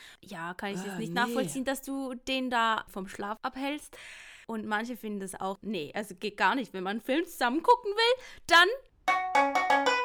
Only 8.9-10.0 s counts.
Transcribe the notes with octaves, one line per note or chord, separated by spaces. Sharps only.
F#4
C#4
F#4
C#4
B4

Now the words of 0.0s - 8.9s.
Ja, kann ich ah, jetzt nicht nee. nachvollziehen, dass du den da vom Schlaf abhältst. Und manche finden das auch, nee, also geht gar nicht. Wenn man einen Film zusammen gucken will, dann